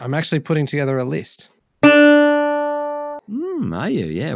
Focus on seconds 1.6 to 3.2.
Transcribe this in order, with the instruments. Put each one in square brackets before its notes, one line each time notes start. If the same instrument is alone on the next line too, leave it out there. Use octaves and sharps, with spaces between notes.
[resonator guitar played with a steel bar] D4